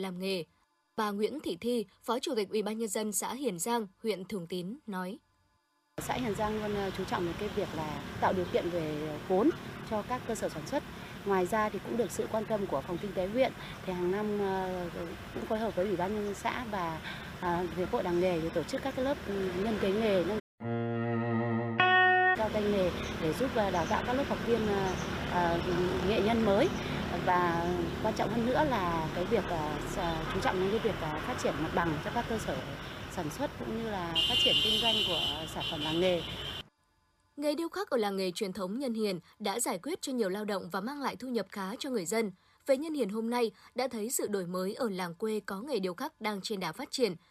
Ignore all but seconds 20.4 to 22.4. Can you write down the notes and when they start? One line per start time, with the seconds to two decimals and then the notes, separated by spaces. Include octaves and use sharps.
20.61 A#2
21.80 F#4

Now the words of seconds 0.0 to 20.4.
làm nghề. Bà Nguyễn Thị Thi, Phó Chủ tịch Ủy ban nhân dân xã Hiền Giang, huyện Thường Tín nói: Xã Hiền Giang luôn ờ, chú trọng đến cái việc là tạo điều kiện về vốn cho các cơ sở sản xuất. Ngoài ra thì cũng được sự quan tâm của phòng kinh tế huyện thì hàng năm ờ, cũng phối hợp với ủy ban nhân dân xã và ờ, hiệp hội làng nghề để tổ chức các lớp ừ, nhân kế nghề, nâng